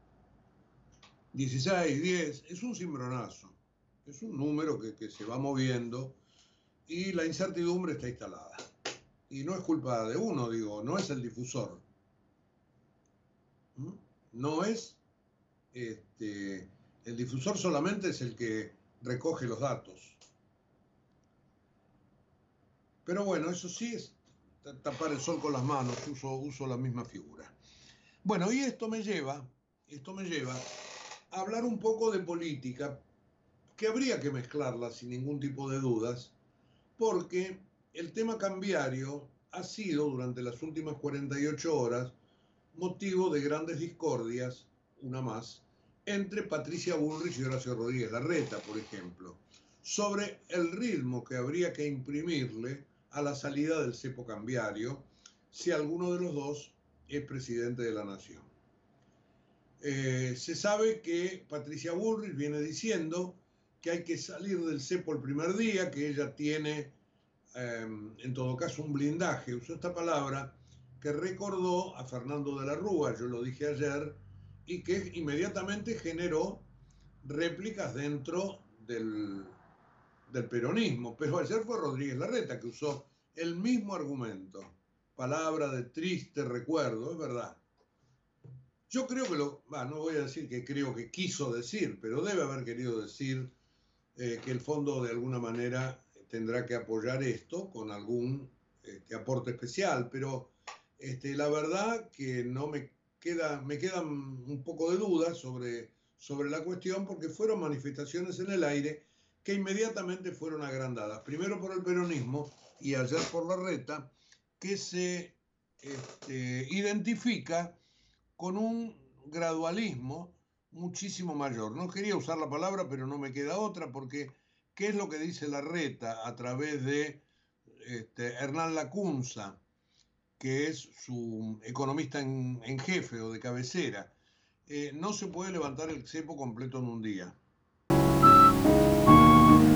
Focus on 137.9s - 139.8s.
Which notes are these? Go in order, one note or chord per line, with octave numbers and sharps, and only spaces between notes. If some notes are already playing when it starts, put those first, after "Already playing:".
Already playing: C#2 C#3 F#3 C#4 E4
G#2 F#3 C#4 E6
C#2 C#3 E3 G#3 D#4
E1 D#2 D#3 A#3 C#6
G#2 D#3 A#3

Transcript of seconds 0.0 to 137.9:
16, 10, es un cimbronazo, es un número que, que se va moviendo y la incertidumbre está instalada y no es culpa de uno, digo, no es el difusor. ¿Mm? No es, este, el difusor solamente es el que recoge los datos. Pero bueno, eso sí es tapar el sol con las manos, uso, uso la misma figura. Bueno, y esto me lleva, esto me lleva hablar un poco de política, que habría que mezclarla sin ningún tipo de dudas, porque el tema cambiario ha sido durante las últimas 48 horas motivo de grandes discordias, una más, entre Patricia Bullrich y Horacio Rodríguez Larreta, por ejemplo, sobre el ritmo que habría que imprimirle a la salida del cepo cambiario si alguno de los dos es presidente de la nación. Eh, se sabe que Patricia Bullrich viene diciendo que hay que salir del cepo el primer día, que ella tiene Em, en todo caso, un blindaje, usó esta palabra, que recordó a Fernando de la Rúa, yo lo dije ayer, y que inmediatamente generó réplicas dentro del, del peronismo. Pero ayer fue Rodríguez Larreta que usó el mismo argumento, palabra de triste recuerdo, es verdad. Yo creo que lo, no voy a decir que creo que quiso decir, pero debe haber querido decir eh, que el fondo de alguna manera tendrá que apoyar esto con algún este, aporte especial, pero este, la verdad que no me queda, me quedan un poco de dudas sobre, sobre la cuestión porque fueron manifestaciones en el aire que inmediatamente fueron agrandadas, primero por el peronismo y ayer por la reta, que se este, identifica con un gradualismo muchísimo mayor. No quería usar la palabra, pero no me queda otra porque ¿Qué es lo que dice la reta a través de este, Hernán Lacunza, que es su economista en, jefe o de cabecera? Eh, no se puede levantar el cepo completo en un día.